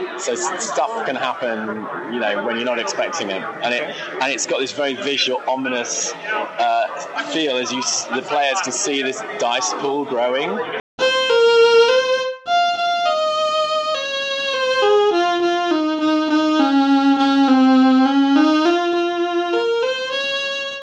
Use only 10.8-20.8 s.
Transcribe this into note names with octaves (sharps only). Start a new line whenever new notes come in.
C5
A#4
C5
F5
F5
D#5
C#5
C5
G#4
F4
F4
D#4
D#4
D#4
C#4
C#4
C4
C#4
D#4
F4
F4
A#4
C5
C#5